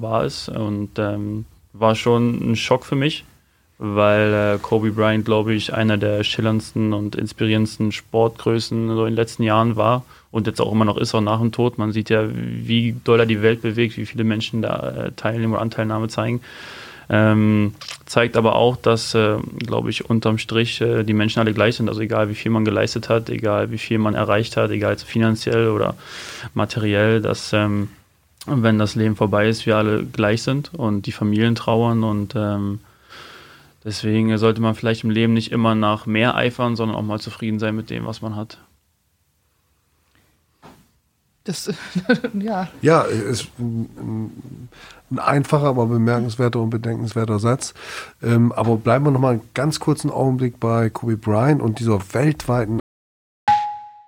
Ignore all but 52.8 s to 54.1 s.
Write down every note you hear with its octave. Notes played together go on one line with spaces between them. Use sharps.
G#5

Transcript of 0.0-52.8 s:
wahr ist. Und ähm, war schon ein Schock für mich, weil äh, Kobe Bryant, glaube ich, einer der schillerndsten und inspirierendsten Sportgrößen so in den letzten Jahren war und jetzt auch immer noch ist, auch nach dem Tod. Man sieht ja, wie doll er die Welt bewegt, wie viele Menschen da äh, teilnehmen oder Anteilnahme zeigen. Ähm, zeigt aber auch, dass, äh, glaube ich, unterm Strich äh, die Menschen alle gleich sind. Also egal, wie viel man geleistet hat, egal, wie viel man erreicht hat, egal, jetzt finanziell oder materiell, dass ähm, wenn das Leben vorbei ist, wir alle gleich sind und die Familien trauern und ähm, deswegen sollte man vielleicht im Leben nicht immer nach mehr eifern, sondern auch mal zufrieden sein mit dem, was man hat. Das, ja. Ja, ist ein, ein einfacher, aber bemerkenswerter und bedenkenswerter Satz. Ähm, aber bleiben wir noch mal einen ganz kurzen Augenblick bei Kobe Bryant und dieser weltweiten